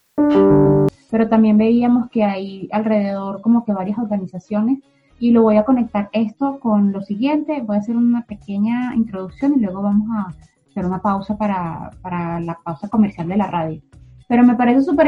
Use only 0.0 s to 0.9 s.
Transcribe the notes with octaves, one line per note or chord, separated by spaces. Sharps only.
D4
G3
D3
D3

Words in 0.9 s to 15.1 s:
pero también veíamos que hay alrededor como que varias organizaciones y lo voy a conectar esto con lo siguiente. Voy a hacer una pequeña introducción y luego vamos a hacer una pausa para, para la pausa comercial de la radio. Pero me parece súper